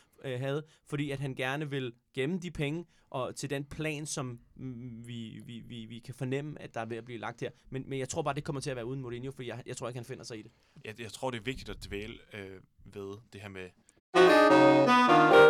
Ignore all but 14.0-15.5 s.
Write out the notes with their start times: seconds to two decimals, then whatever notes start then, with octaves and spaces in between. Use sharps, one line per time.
14.14 F3 C4 D#4 F#4
14.27 D4 D#4 G#4
14.48 C#3 F#3 D#4
14.85 B3
15.07 D#3 B3 D4 F4
15.30 D#3 G3 C4 G4 A#4